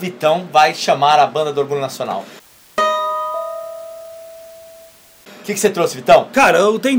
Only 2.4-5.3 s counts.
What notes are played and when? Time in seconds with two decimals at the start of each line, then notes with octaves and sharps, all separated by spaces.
2.78 D#5 B5
3.34 E5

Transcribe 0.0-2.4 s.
Vitão, vai chamar a banda do Orgulho Nacional.